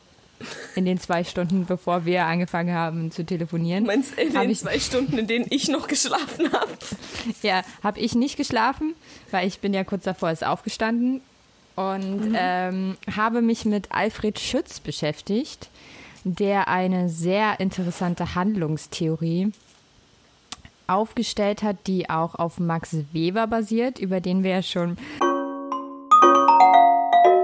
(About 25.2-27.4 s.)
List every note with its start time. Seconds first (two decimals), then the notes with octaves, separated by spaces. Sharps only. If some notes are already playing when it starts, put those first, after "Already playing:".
25.21 C#4 F4 A#4 C#5 C#6
25.72 C6
26.11 D#6
26.22 C#4 F4 A#4 C#5 C#6
26.35 C#6
26.48 A#5
26.60 F#5
26.74 F5
27.13 F5
27.25 F#4 A#4 D#5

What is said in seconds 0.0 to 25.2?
In den zwei Stunden, bevor wir angefangen haben zu telefonieren. Meinst in den ich, zwei Stunden, in denen ich noch geschlafen habe? Ja, habe ich nicht geschlafen, weil ich bin ja kurz davor erst aufgestanden. und mhm. ähm, habe mich mit Alfred Schütz beschäftigt, der eine sehr interessante Handlungstheorie aufgestellt hat, die auch auf Max Weber basiert, über den wir ja schon.